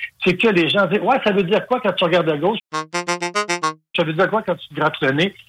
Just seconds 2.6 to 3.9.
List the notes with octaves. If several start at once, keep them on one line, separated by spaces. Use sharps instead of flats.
D#3
F3
F3
F3
G#3
F3
D#3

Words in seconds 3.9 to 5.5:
ça veut dire quoi quand tu te grattes le nez,